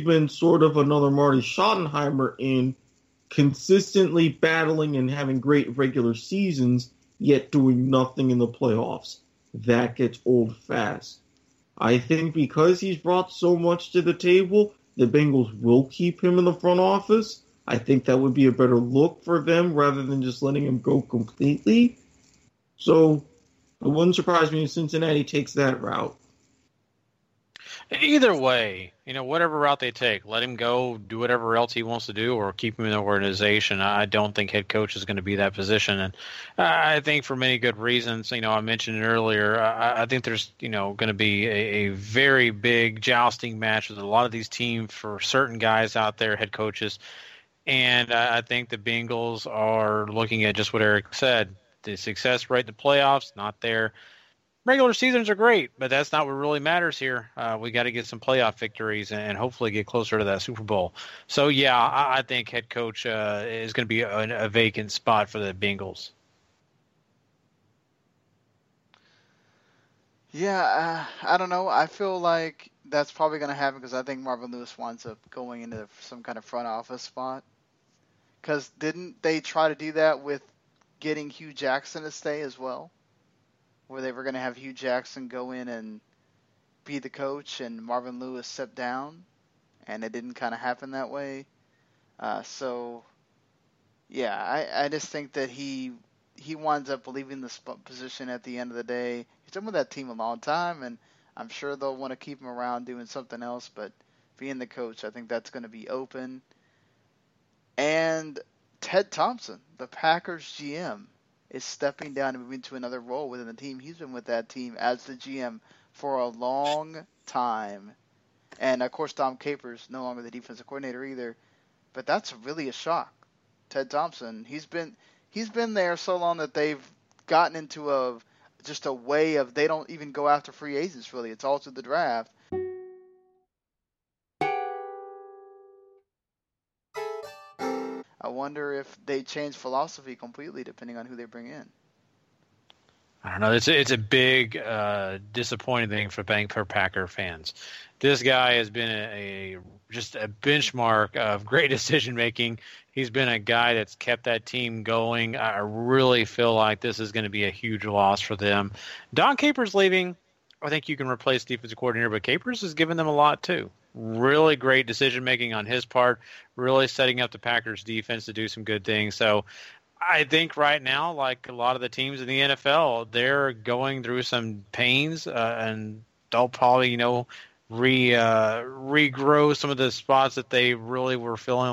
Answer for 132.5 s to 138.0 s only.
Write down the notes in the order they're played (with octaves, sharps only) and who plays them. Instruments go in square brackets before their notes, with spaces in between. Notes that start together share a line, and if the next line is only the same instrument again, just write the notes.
[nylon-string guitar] F#4
[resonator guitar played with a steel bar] G4 G#4 B4 F#5 G5
[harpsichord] G#4 A4 E5 B5 D#6
D5 G5 A5
E3 G3 C4 A4 A#4 C5